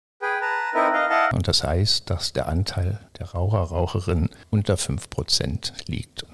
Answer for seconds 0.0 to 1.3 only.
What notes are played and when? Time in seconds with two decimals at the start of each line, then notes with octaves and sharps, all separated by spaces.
0.22 G#4 B4 G5
0.42 B4 A5 A#5
0.74 C4 D#4 E4 A#4 B4
0.94 D#5 F5
1.10 E4 D#5 F5 F#5 A5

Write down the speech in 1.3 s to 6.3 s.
Und das heißt, dass der Anteil der Raucher, Raucherinnen unter 5 Prozent liegt.